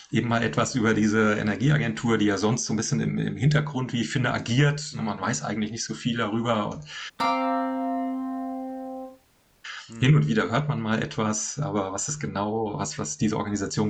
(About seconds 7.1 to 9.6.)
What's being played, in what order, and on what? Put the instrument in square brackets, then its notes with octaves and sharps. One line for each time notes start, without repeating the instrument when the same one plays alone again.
[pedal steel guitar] C4 E6 [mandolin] F5 A#5 D6